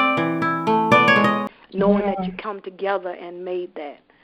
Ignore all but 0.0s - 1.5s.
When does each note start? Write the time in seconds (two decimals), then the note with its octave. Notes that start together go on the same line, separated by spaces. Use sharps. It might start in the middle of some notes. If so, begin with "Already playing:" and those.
Already playing: C4 D5
0.17 E3
0.42 E4
0.67 A3
0.92 B3 D5
1.08 C#5
1.16 G#3
1.24 D#5